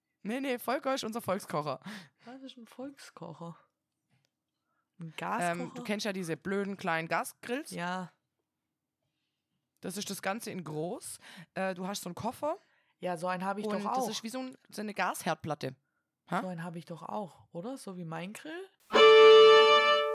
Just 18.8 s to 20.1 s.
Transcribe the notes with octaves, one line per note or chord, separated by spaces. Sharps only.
A4 D5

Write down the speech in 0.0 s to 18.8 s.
Nee, nee, Volker ist unser Volkskocher. Das ist ein Volkskocher. Ein Gaskocher? Ähm, du kennst ja diese blöden kleinen Gasgrills. ja. Das ist das Ganze in groß. Äh, du hast so einen Koffer. Ja, so einen habe ich und doch auch. das ist wie so, ein, so eine Gasherdplatte. so einen habe ich doch auch, oder? So wie mein Grill?